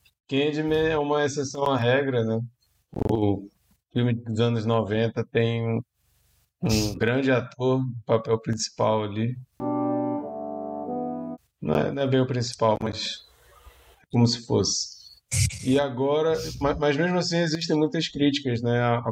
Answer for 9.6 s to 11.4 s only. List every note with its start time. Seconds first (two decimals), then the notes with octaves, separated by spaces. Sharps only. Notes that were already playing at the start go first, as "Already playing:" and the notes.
Already playing: B2 G3 D4
10.17 G2 D3 A3
10.86 G2 E3 B3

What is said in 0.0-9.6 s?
Candyman é uma exceção à regra, né? O filme dos anos 90 tem um grande ator papel principal ali.